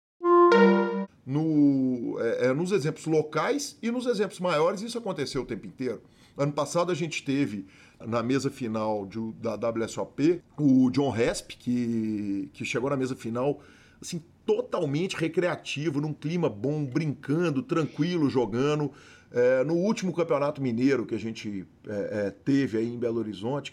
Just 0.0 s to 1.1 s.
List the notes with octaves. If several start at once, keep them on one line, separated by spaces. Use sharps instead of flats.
F4
G3 A#4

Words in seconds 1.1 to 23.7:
no, é, é, nos exemplos locais e nos exemplos maiores isso aconteceu o tempo inteiro. Ano passado a gente teve na mesa final de, da WSOP o John Resp, que, que chegou na mesa final assim, totalmente recreativo, num clima bom, brincando, tranquilo, jogando. É, no último campeonato mineiro que a gente é, é, teve aí em Belo Horizonte,